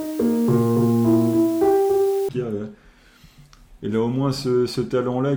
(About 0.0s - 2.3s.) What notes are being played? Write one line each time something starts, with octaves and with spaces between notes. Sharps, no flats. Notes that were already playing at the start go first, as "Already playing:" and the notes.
Already playing: D#4
A#3
A#2
A#2
E4
E4
G4
G4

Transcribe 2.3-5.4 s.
cas, euh, elle a au moins ce, talent-là